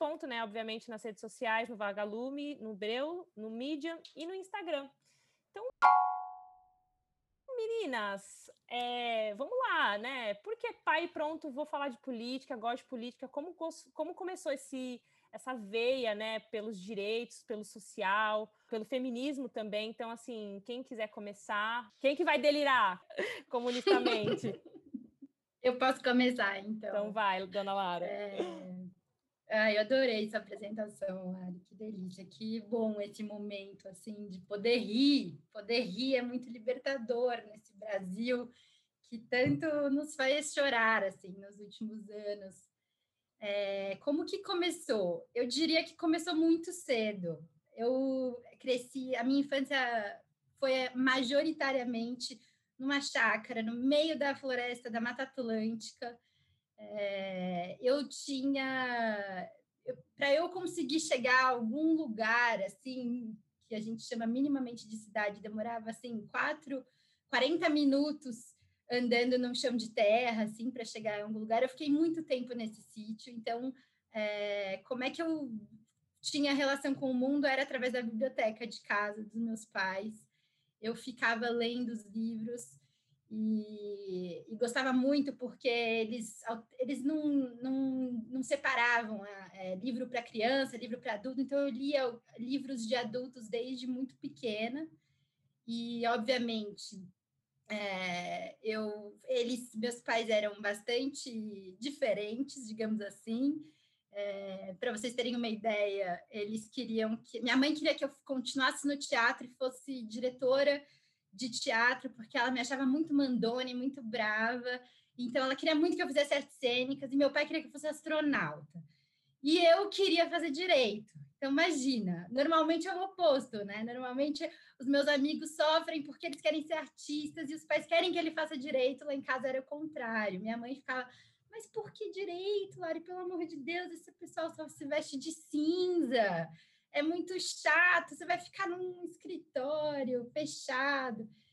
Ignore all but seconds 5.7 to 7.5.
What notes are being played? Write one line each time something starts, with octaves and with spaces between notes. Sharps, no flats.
F#5 G#5 A5 B5 C#6 F6